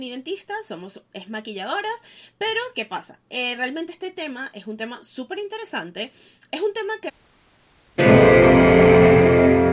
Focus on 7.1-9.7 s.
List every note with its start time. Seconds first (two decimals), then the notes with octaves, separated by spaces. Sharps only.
7.99 A#1 F2 C3 F3 G#3 B4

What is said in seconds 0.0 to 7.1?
ni dentistas, somos es maquilladoras. Pero, ¿qué pasa? Eh, realmente este tema es un tema súper interesante. Es un tema que